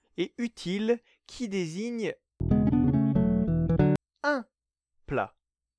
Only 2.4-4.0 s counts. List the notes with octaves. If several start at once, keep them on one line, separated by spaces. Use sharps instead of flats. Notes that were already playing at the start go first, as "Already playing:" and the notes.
Already playing: E1
C#3 G#3 B3
C#4
B3 D4
C#3 D4
A3 C#4
E1 F#3 A3
E1 E3
E3
D3 F#3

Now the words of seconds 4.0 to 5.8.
un plat.